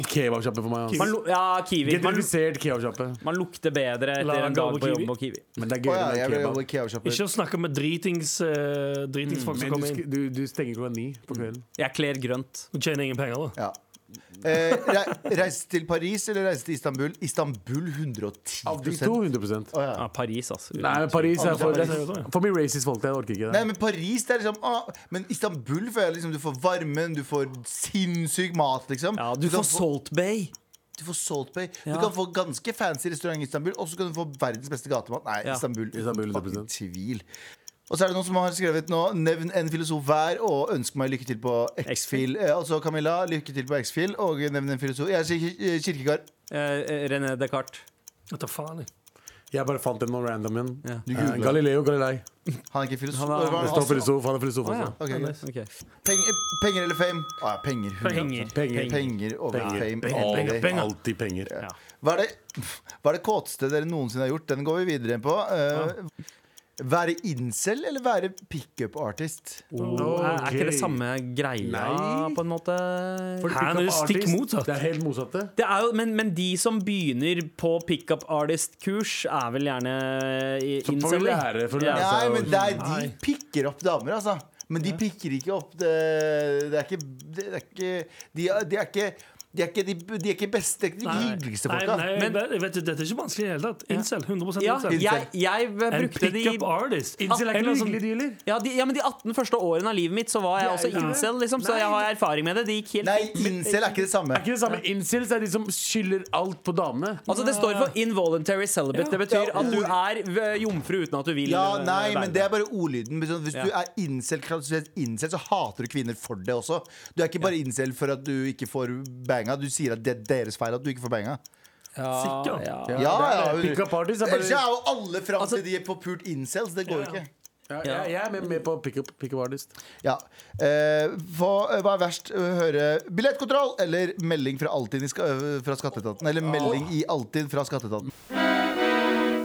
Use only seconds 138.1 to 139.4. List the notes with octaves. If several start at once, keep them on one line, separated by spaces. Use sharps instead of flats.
G3 C4 D#4 E4 F5 F#5
A#3 D#4 E4 F#4 B4 F#5